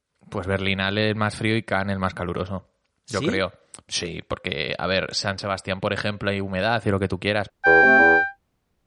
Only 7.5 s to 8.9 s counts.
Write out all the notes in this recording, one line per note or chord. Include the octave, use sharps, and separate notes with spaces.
E2 G5
C3 A3 C4
E2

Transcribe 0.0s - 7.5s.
Pues Berlinale el más frío y Cannes el más caluroso. Yo ¿Sí? creo. Sí, porque, a ver, San Sebastián, por ejemplo, hay humedad y lo que tú quieras,